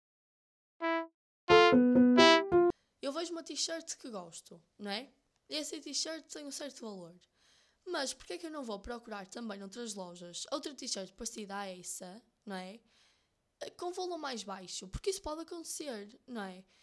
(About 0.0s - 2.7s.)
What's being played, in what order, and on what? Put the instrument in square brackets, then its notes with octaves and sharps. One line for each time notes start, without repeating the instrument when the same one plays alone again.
[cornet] E4
[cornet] F4 [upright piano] A4
[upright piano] B3
B3
[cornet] E4 [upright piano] G4
[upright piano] F4